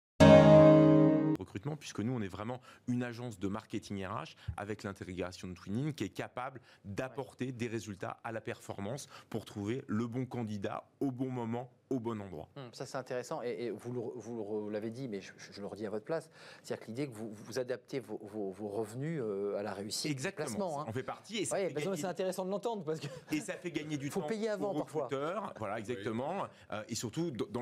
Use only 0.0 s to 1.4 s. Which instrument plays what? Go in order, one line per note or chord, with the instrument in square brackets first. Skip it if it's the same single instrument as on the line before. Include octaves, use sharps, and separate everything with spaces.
[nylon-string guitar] D#3 G#3 C#4 D#4